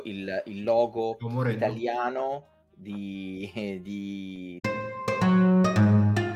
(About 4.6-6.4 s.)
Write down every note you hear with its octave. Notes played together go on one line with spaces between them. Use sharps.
C5
C5
F#3
D#5
G#2
F4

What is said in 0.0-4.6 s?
il, il logo italiano di, di,